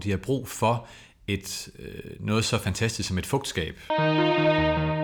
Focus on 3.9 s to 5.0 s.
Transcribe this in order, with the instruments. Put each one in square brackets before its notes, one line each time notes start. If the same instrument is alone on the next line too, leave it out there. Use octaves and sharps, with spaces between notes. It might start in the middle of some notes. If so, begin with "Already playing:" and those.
Already playing: [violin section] D#4
[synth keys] D#3
F4
D#3
D#2
D#3